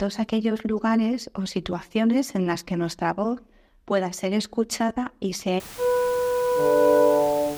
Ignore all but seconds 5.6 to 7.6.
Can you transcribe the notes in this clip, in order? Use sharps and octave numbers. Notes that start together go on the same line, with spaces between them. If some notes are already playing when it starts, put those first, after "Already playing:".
B4
D3